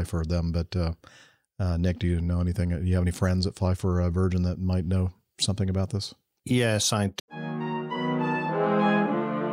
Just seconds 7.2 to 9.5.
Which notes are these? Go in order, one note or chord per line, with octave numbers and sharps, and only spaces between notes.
D#3 F#3 A#3 G#5
A#5
D#3 F#3 B3 B5
A5
E3 G#3 C4
G#5
D3 F3 A3 D4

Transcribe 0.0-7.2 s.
for them but uh, uh, nick do you know anything? Do you have any friends that fly for uh, virgin that might know something about this Yes, I,